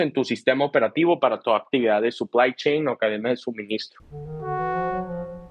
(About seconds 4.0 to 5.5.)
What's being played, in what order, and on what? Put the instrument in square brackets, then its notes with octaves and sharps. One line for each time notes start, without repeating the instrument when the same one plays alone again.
[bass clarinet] D3
D#3
[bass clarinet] D3 [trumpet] F#4
[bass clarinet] E3
F3
F#3
F3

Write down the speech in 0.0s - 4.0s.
en tu sistema operativo para tu actividad de supply chain o cadena de suministro.